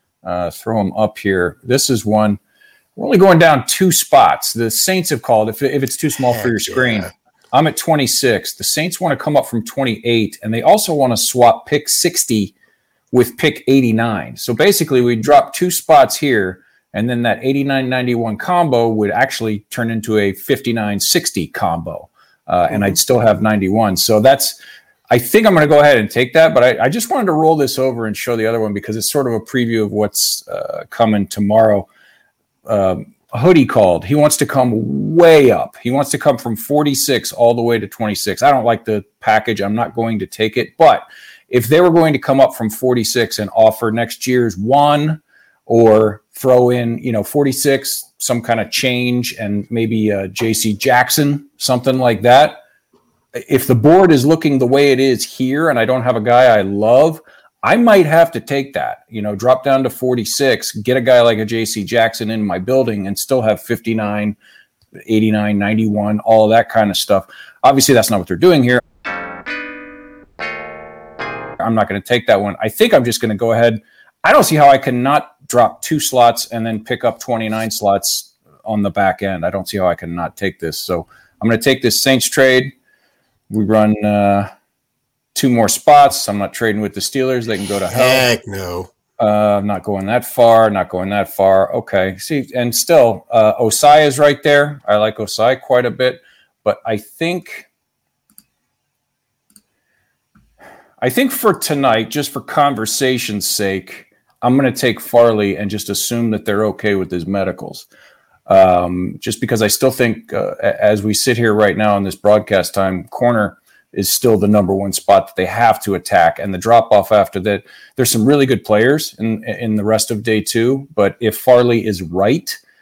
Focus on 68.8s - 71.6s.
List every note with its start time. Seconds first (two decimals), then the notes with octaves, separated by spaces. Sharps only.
69.05 F2 G3 A3 C#4 D#4 A5
69.46 B3 D4 D#4 B4
70.39 D#2 A3 F4 C#5 D#5
71.19 C2 A#2 D#3 C4 G#4 G#5